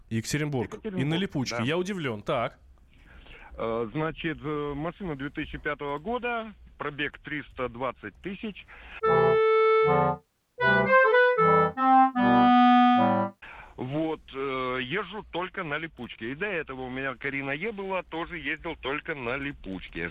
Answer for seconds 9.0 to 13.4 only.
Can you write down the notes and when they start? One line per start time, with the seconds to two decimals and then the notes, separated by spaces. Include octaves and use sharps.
9.04 D2 C3 E3 A4
9.82 E2 D3 F3
10.59 D2 C3 G3 B4
10.86 C5
11.04 A4
11.12 B4
11.38 F2 E3 G3 A4
11.77 C4
12.16 C2 B2 G3 B3
12.95 A2 G3